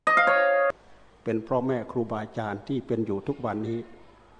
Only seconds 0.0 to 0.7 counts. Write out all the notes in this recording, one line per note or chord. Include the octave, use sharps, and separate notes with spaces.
D#5
F5
C#5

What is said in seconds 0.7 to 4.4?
เป็นพ่อแม่ครูบาอาจารย์ที่เป็นอยู่ทุกวันนี้